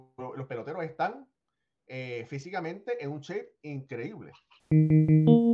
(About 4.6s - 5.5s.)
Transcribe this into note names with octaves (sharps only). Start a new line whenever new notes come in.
D#3
D#3
D#3
A#3